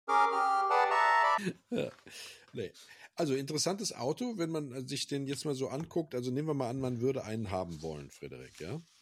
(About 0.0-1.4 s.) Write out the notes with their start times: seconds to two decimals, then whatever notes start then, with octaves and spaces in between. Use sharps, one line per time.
0.09 C#4 G#4 A#4 D6 F6
0.32 G4 F6
0.70 G4 G#4 B4 D5 F#5 A5
0.91 E5 A5 A#5 C#6
1.23 D5 E5 B5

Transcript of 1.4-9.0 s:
ja. Nee. Also interessantes Auto, wenn man sich den jetzt mal so anguckt. Also nehmen wir mal an, man würde einen haben wollen, Frederik, ja?